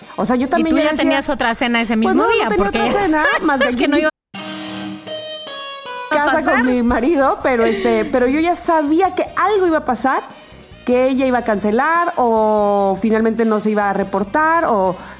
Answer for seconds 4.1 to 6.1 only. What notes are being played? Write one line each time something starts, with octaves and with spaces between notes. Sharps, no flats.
G3 D#4
D#5
C#5
B4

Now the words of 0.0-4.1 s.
O sea, yo Y también tú ya decía- tenías otra cena ese pues mismo no, día, no tenía porque otra cena, más de es aquí que en no mi iba